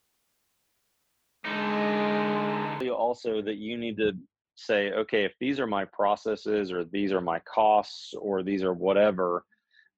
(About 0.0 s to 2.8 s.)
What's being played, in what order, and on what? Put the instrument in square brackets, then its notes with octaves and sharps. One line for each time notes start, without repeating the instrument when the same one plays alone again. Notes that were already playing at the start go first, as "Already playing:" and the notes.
[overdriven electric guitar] D3 D#4 [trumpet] G#3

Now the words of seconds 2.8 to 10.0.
you also that you need to say, okay, if these are my processes or these are my costs or these are whatever,